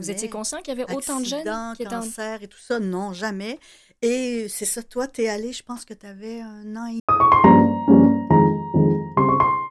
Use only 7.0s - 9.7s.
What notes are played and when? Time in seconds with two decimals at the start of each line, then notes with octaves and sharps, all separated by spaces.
7.09 D#6
7.20 C#6
7.32 C6
7.44 G2 F3 A#3 C#4 A#5
7.88 G2 F3 A#3 C#4
8.30 F2 D#3 G#3 A#5
8.74 F2 D#3 G#3
9.16 C#3 G3 C4 C6
9.29 C#6
9.40 C6